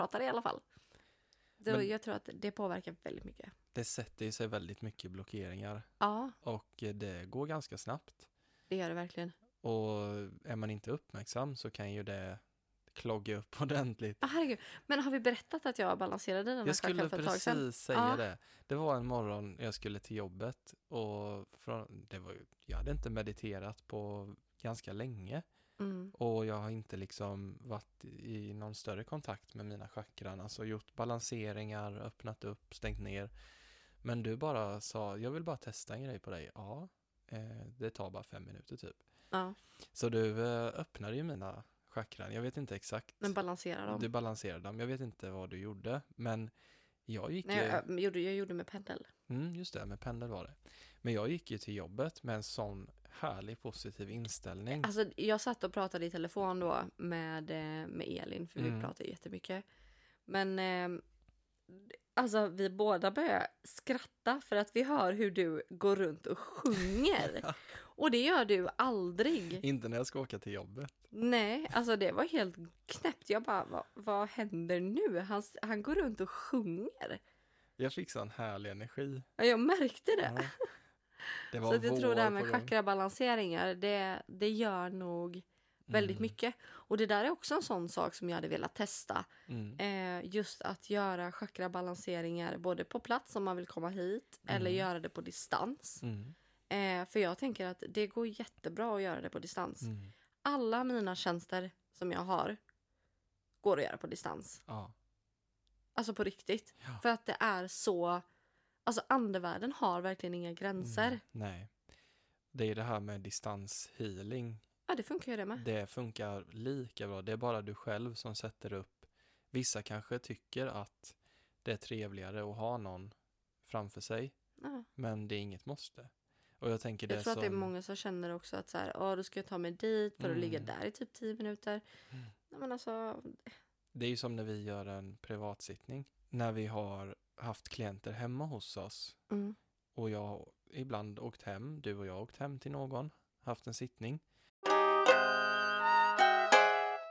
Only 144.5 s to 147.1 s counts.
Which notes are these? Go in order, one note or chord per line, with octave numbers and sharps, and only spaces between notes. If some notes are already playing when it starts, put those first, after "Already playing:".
F#3 D#4 G4 G#4
C3 G#3 C5 F#5 G6
A#5
F#4 E5 G5
G#4 C5 D5 D#5 F#5 G#5